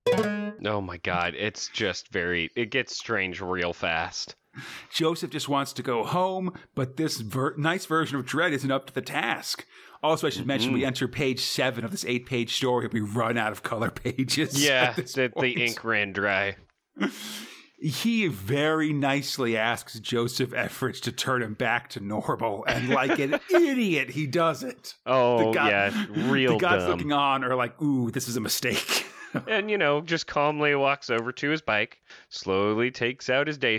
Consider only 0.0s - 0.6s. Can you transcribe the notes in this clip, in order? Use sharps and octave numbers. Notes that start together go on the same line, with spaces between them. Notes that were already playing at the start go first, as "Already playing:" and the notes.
B4
F#3
A3
G#3